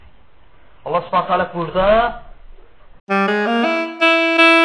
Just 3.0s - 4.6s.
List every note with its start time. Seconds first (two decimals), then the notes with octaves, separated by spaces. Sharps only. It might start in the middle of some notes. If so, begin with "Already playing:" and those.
3.10 G3
3.27 G#3
3.47 A#3
3.64 E4
4.01 E4
4.38 E4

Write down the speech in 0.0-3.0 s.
Allah Subhanahu burada